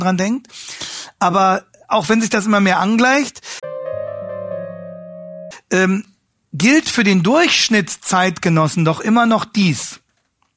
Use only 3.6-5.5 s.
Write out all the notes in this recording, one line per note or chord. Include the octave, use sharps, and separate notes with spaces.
D#3 C5 D5
C#5 D#5
G#2
D5 E5
F#3
C5 D5
F3 C#5 D#5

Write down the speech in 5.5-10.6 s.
ähm, gilt für den Durchschnittszeitgenossen doch immer noch dies.